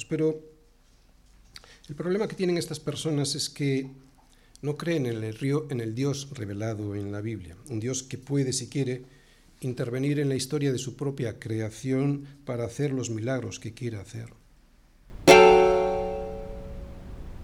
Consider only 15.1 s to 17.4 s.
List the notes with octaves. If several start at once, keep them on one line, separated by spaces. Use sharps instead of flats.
F#3 A4 F5 G5